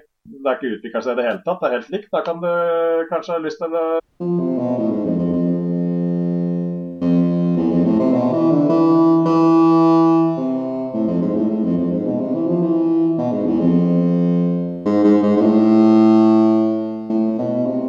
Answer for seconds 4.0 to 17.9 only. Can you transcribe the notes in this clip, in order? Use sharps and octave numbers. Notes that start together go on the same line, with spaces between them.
F3
C3
B2
A2
G#2
F2
F2
F2
F2
E2
F2
A2
C3
B2
E3
D3
E3
E3
C3
A2
F2
G#2
A2
A2
F2
F2
G#2
B2
C3
E3
F3
E3
B2
G#2
E2
F2
G#2
G#2
G#2
G#2
A2
A2
B2
C3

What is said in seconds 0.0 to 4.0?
det er ikke utvikla seg i det hele tatt. Det er helt likt. Da kan du kanskje ha lyst til å